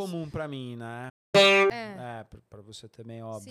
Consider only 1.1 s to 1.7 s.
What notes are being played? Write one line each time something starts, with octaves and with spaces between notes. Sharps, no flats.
G3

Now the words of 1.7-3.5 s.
É. É, pra você também, óbvio.